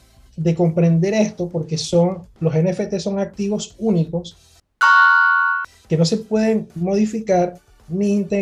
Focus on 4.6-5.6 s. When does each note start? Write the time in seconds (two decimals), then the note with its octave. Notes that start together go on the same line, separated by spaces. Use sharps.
4.81 A#5 C#6 F6 F#6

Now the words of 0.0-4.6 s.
de comprender esto porque son, los NFT son activos únicos